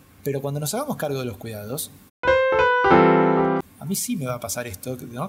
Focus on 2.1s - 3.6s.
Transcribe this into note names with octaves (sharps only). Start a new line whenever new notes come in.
B4
C5
A4
B4
G4
E3 G3 C4 F4 A4
G4